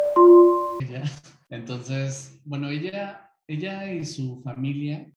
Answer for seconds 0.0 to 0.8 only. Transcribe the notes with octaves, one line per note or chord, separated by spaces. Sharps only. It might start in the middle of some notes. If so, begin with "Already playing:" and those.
Already playing: D5
F4 C6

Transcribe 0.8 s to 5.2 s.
ella. Entonces, bueno, ella, ella y su familia